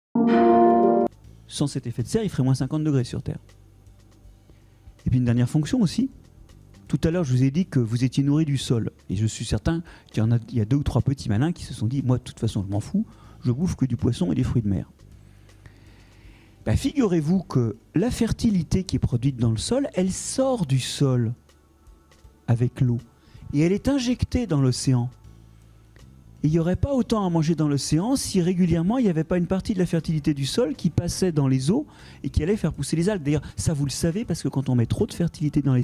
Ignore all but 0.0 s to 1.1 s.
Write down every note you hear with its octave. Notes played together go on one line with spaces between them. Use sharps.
A#3
F4
F4
G3
G3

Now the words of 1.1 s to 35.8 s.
sans cet effet de serre, il ferait moins 50 degrés sur Terre. Et puis une dernière fonction aussi. Tout à l'heure, je vous ai dit que vous étiez nourri du sol. Et je suis certain qu'il y, en a, y a deux ou trois petits malins qui se sont dit Moi, de toute façon, je m'en fous, je bouffe que du poisson et des fruits de mer. Ben, Figurez-vous que la fertilité qui est produite dans le sol, elle sort du sol avec l'eau. Et elle est injectée dans l'océan. Il n'y aurait pas autant à manger dans l'océan si régulièrement il n'y avait pas une partie de la fertilité du sol qui passait dans les eaux et qui allait faire pousser les algues. D'ailleurs, ça vous le savez parce que quand on met trop de fertilité dans les